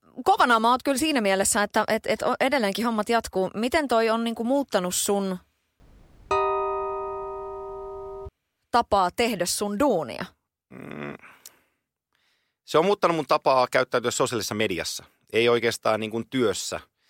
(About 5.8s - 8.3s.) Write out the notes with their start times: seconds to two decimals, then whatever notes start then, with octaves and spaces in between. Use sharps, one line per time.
6.31 G4 D#5 F#5 A#5 B5 D#6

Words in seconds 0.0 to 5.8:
kovana mä oot kyllä siinä mielessä, että et, et edelleenkin hommat jatkuu. Miten toi on niinku muuttanut sun